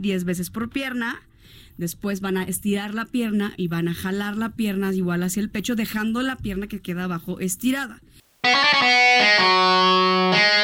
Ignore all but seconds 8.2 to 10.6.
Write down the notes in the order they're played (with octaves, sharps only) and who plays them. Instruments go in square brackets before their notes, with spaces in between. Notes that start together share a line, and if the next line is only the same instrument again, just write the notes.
[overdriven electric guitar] B3
C#4
D4
C#4
B3
G#3
F#3
G#3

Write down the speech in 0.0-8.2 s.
10 veces por pierna. Después van a estirar la pierna y van a jalar la pierna igual hacia el pecho, dejando la pierna que queda abajo estirada.